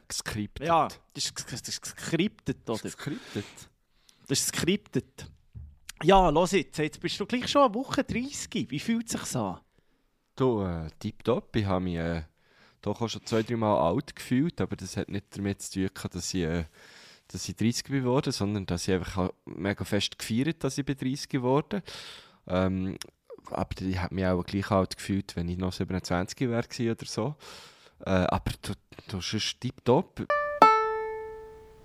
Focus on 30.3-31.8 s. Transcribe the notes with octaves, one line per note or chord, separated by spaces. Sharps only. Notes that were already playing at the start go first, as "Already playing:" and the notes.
Already playing: D5
A4